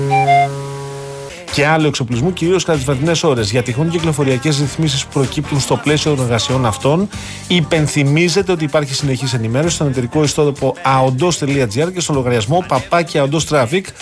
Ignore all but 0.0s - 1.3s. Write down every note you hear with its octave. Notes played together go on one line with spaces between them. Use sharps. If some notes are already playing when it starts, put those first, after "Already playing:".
Already playing: C#3
G5
F5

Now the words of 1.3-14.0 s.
και άλλο εξοπλισμού κυρίως κατά τις βραδινές ώρες. Για τυχόν κυκλοφοριακές ρυθμίσεις που προκύπτουν στο πλαίσιο των εργασιών αυτών υπενθυμίζεται ότι υπάρχει συνεχής ενημέρωση στον εταιρικό ιστότοπο aondos.gr και στον λογαριασμό παπάκι aondos traffic